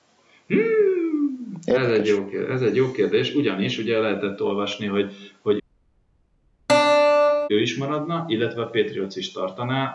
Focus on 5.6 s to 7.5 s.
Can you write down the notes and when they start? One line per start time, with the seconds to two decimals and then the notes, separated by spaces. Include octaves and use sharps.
6.70 D4